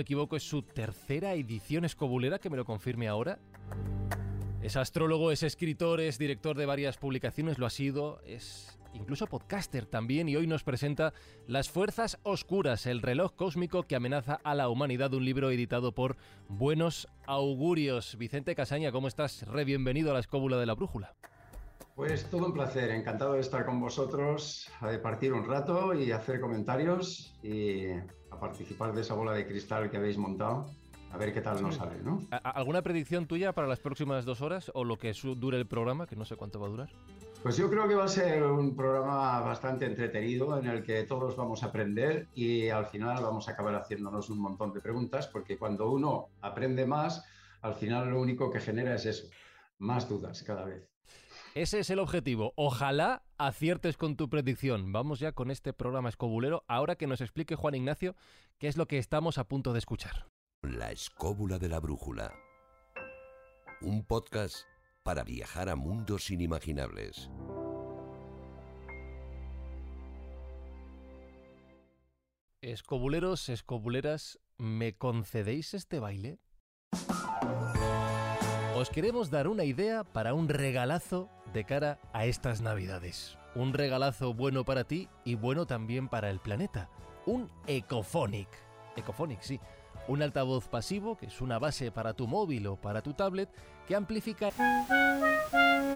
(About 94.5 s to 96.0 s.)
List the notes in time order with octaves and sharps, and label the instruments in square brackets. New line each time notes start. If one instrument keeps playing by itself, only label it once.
[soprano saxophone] B3 [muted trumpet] G#5
[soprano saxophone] C#4 [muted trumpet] F#5
[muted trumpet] D#5
[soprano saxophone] C#4 [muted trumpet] F5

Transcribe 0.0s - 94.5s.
equivoco es su tercera edición escobulera, que me lo confirme ahora. Es astrólogo, es escritor, es director de varias publicaciones, lo ha sido, es incluso podcaster también y hoy nos presenta Las Fuerzas Oscuras, el reloj cósmico que amenaza a la humanidad, un libro editado por Buenos Augurios. Vicente Casaña, ¿cómo estás? Re bienvenido a la escóbula de la brújula. Pues todo un placer, encantado de estar con vosotros, a departir un rato y hacer comentarios y a participar de esa bola de cristal que habéis montado, a ver qué tal nos sale, ¿no? ¿A- a- ¿Alguna predicción tuya para las próximas dos horas o lo que dure el programa, que no sé cuánto va a durar? Pues yo creo que va a ser un programa bastante entretenido en el que todos vamos a aprender y al final vamos a acabar haciéndonos un montón de preguntas porque cuando uno aprende más, al final lo único que genera es eso, más dudas cada vez. Ese es el objetivo. Ojalá aciertes con tu predicción. Vamos ya con este programa escobulero. Ahora que nos explique Juan Ignacio qué es lo que estamos a punto de escuchar. La escóbula de la brújula. Un podcast para viajar a mundos inimaginables. Escobuleros, escobuleras, ¿me concedéis este baile? Os queremos dar una idea para un regalazo de cara a estas navidades. Un regalazo bueno para ti y bueno también para el planeta. Un Ecophonic. Ecophonic, sí. Un altavoz pasivo que es una base para tu móvil o para tu tablet que amplifica